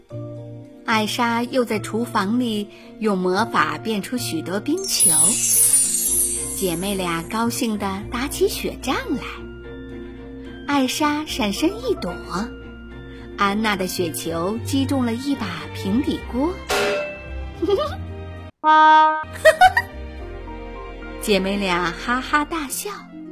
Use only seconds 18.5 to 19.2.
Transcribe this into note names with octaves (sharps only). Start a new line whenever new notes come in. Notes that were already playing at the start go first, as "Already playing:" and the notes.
D#4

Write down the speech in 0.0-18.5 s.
艾莎又在厨房里用魔法变出许多冰球，姐妹俩高兴地打起雪仗来。艾莎闪身一躲，安娜的雪球击中了一把平底锅，